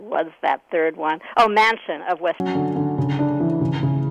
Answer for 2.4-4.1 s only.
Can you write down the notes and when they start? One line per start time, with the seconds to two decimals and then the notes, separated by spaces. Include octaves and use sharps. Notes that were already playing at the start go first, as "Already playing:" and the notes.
Already playing: F#3 C#4
2.55 D3
2.76 D3
2.98 C#3
3.19 D4
3.40 E3
3.61 C#3
3.83 C#3